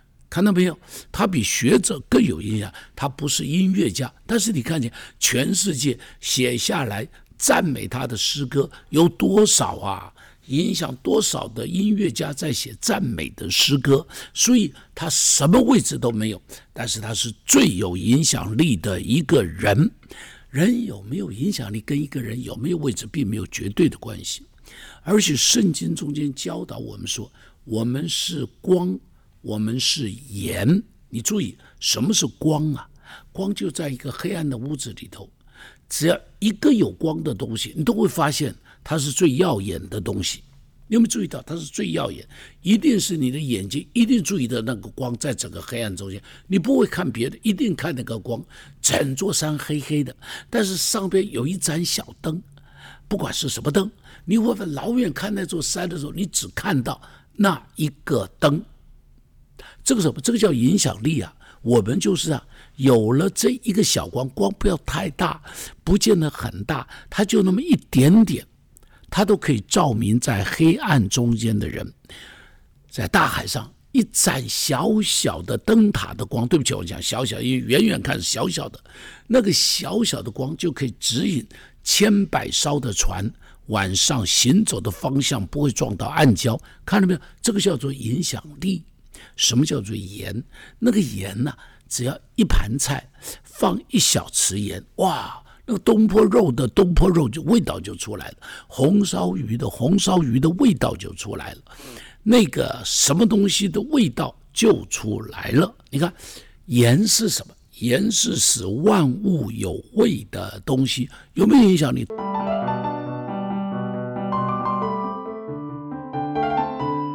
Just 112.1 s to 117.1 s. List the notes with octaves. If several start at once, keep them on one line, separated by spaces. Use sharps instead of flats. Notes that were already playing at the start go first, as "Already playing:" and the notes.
Already playing: A3
G3 B5
A5
G3
E5
F5
B2
A5
D4 A5
B2
G3
G3
B2
B2
G3
C6
B2
D6
G3
C6
A3 B5
C4
A3
D3
D3
C4
D3 G5
A3 G5
F5
G5
C4 A5
D3 B5